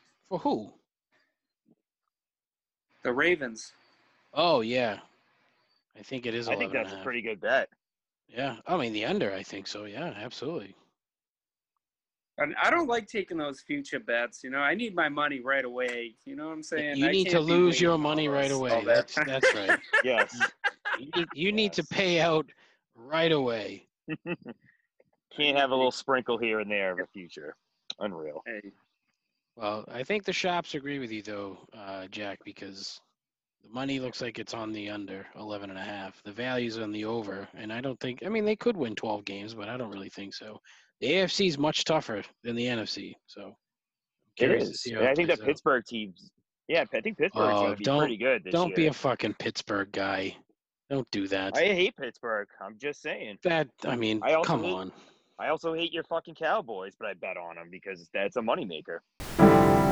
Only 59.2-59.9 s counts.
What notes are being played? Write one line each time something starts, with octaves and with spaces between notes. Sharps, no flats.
F1 F2 D3 G3 E4